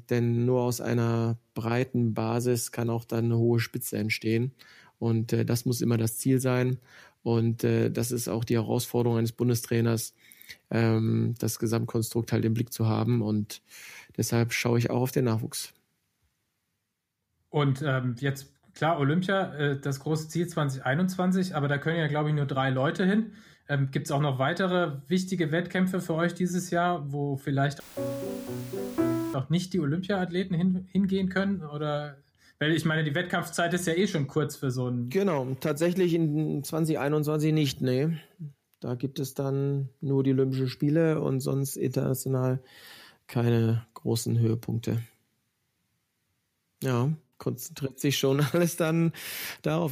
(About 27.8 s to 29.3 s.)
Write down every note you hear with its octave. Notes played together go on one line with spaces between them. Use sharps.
B2 C#4
G3 B3
B2
G3 B3
B2 E4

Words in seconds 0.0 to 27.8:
denn nur aus einer breiten Basis kann auch dann eine hohe Spitze entstehen. Und äh, das muss immer das Ziel sein. Und äh, das ist auch die Herausforderung eines Bundestrainers, ähm, das Gesamtkonstrukt halt im Blick zu haben. Und deshalb schaue ich auch auf den Nachwuchs. Und ähm, jetzt klar, Olympia, äh, das große Ziel 2021, aber da können ja, glaube ich, nur drei Leute hin. Ähm, Gibt es auch noch weitere wichtige Wettkämpfe für euch dieses Jahr, wo vielleicht